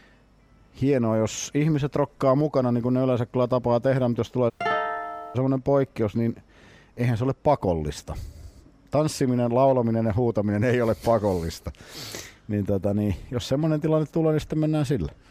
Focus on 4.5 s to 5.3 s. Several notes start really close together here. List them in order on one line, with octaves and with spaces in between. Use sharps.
F5 A4 D#4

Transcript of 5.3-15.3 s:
semmoinen poikkeus, niin eihän se ole pakollista. Tanssiminen, laulaminen ja huutaminen ei ole pakollista. Niin, tota, niin jos semmoinen tilanne tulee, niin sitten mennään sillä.